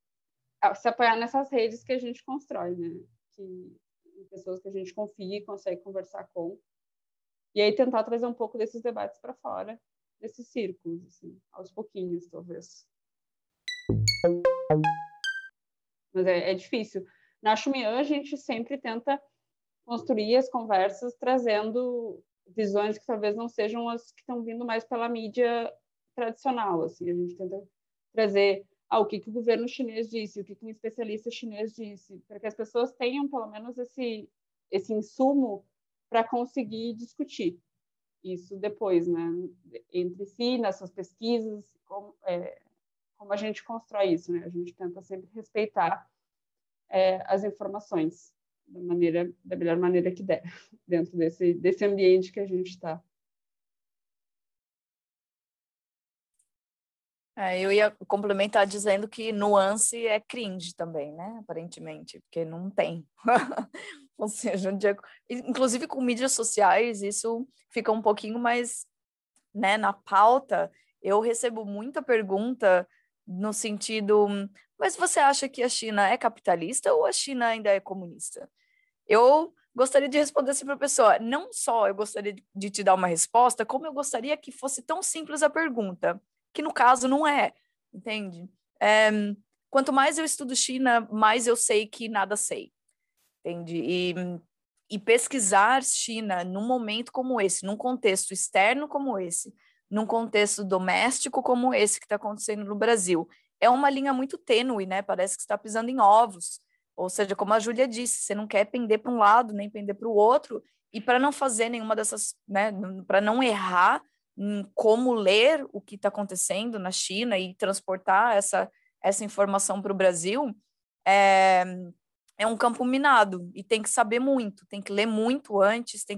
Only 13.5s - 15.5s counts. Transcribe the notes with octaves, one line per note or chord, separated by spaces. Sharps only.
B6
A1
C#7
F3
C5
D#3
G#5
G6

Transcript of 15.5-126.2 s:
Mas é, é difícil. Na Xumian, a gente sempre tenta construir as conversas trazendo visões que talvez não sejam as que estão vindo mais pela mídia tradicional. Assim. A gente tenta trazer ah, o que, que o governo chinês disse, o que, que um especialista chinês disse, para que as pessoas tenham pelo menos esse, esse insumo para conseguir discutir isso depois, né? Entre si, nas suas pesquisas, como, é, como a gente constrói isso, né? A gente tenta sempre respeitar é, as informações da maneira, da melhor maneira que der, dentro desse, desse ambiente que a gente está. É, eu ia complementar dizendo que nuance é cringe também, né? Aparentemente, porque não tem. Ou seja, inclusive com mídias sociais, isso fica um pouquinho mais né, na pauta. Eu recebo muita pergunta no sentido, mas você acha que a China é capitalista ou a China ainda é comunista? Eu gostaria de responder assim para a pessoa, não só eu gostaria de te dar uma resposta, como eu gostaria que fosse tão simples a pergunta, que no caso não é, entende? É, quanto mais eu estudo China, mais eu sei que nada sei entende? E, e pesquisar China num momento como esse, num contexto externo como esse, num contexto doméstico como esse que está acontecendo no Brasil, é uma linha muito tênue, né? Parece que está pisando em ovos. Ou seja, como a Júlia disse, você não quer pender para um lado nem pender para o outro, e para não fazer nenhuma dessas, né, para não errar em como ler o que está acontecendo na China e transportar essa, essa informação para o Brasil, é, é um campo minado e tem que saber muito, tem que ler muito antes, tem